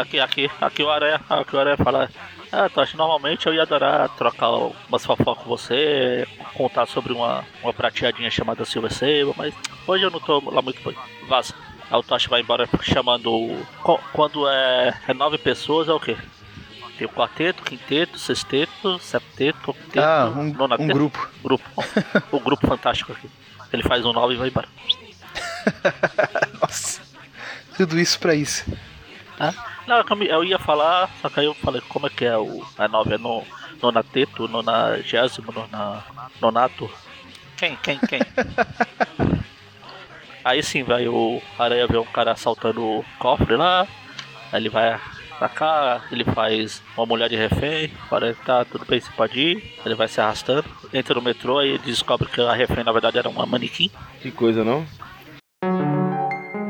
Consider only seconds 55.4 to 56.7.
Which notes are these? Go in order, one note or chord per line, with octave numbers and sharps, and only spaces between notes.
F#3
D3
F#3
G5
C7
G#3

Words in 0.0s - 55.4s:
Aqui, aqui, aqui o Aranha, aqui o Aranha fala. Ah, Tocha, normalmente eu ia adorar trocar umas fofocas com você, contar sobre uma, uma prateadinha chamada Silver Sable, mas hoje eu não tô lá muito bem. Vaza. Aí o Tocha vai embora chamando. Quando é, é nove pessoas, é o quê? Tem o quarteto, quinteto, sexteto, septeto, octeto, Ah, um, um nonateto. grupo. grupo. o grupo fantástico aqui. Ele faz um nove e vai embora. Nossa. Tudo isso pra isso. Hã? Não, eu me- eu ia falar, só que aí eu falei como é que é o a nove, é no nonateto, nonagésimo, nona, nonato. Quem, quem, quem? aí sim vai o Aranha ver um cara assaltando o cofre lá, aí ele vai pra cá, ele faz uma mulher de refém, para tá tudo bem, você pode ir, ele vai se arrastando, entra no metrô, aí ele descobre que a refém na verdade era uma manequim. Que coisa, não?